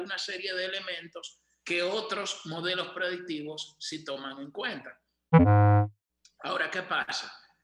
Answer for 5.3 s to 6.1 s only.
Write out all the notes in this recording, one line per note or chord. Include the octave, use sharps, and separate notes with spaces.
E3
F2
G#2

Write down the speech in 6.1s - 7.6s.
Ahora, ¿qué pasa?